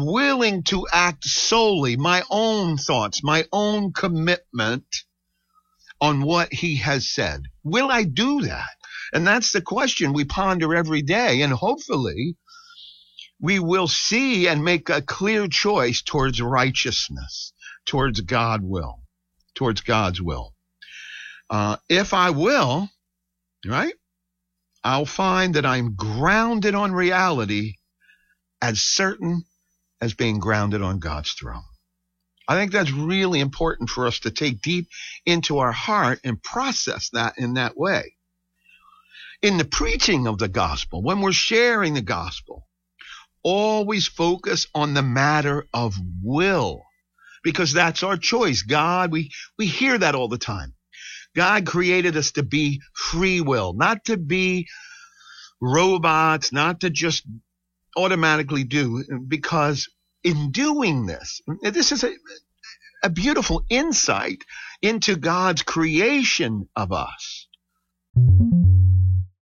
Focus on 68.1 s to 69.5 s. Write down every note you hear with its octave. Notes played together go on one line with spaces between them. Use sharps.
B2
F#2
A#3
F3
F#2